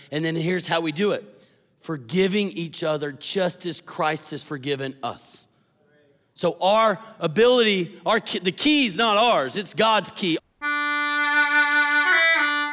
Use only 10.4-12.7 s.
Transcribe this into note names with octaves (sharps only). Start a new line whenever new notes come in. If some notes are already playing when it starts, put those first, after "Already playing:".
D4
F#4
E4
D4